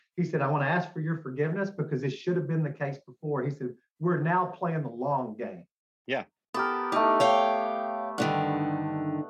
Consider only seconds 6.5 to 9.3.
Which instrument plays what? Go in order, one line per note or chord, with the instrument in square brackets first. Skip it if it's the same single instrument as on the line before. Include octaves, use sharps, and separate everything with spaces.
[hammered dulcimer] B3 G4 A#4 [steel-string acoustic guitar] A4
[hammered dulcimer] A3 G4 [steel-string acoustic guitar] D#4
[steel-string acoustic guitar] C#5 F5 G5
[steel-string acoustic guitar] G2 D3 D#3 [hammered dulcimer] F#5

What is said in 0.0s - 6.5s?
He said, I want to ask for your forgiveness because this should have been the case before. He said, We're now playing the long game. Yeah.